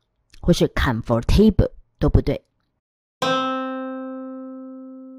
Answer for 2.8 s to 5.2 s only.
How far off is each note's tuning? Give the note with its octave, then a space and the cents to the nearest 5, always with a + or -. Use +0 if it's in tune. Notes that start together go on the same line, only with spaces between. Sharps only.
C4 +0